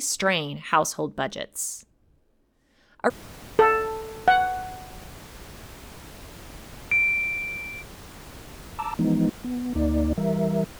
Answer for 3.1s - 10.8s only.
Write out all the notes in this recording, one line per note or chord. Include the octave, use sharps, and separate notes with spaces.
A4
F#5
D7
A5 A#5 D6 E6
E3 F3 G#3 B3 D#4
B3
D2 A#3 D#4 D5
E3 G3 A#4 E5